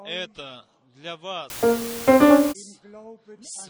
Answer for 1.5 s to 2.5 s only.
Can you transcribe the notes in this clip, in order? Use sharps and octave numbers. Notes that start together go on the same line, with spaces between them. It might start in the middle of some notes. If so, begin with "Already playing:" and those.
A#3
C4
D4
C#4